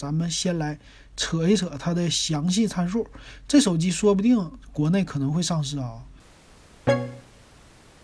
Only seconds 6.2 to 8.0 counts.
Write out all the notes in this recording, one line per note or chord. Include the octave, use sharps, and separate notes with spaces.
B2 C#4 C#5 G#6 C7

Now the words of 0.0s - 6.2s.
咱们先来扯一扯它的详细参数。这手机说不定国内可能会上市啊，